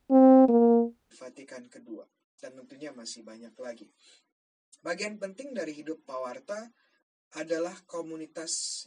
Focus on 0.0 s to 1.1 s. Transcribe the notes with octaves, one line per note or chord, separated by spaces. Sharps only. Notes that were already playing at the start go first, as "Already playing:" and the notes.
C4
A#3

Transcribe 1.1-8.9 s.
Vatikan II, dan tentunya masih banyak lagi. Bagian penting dari hidup Pawarta adalah komunitas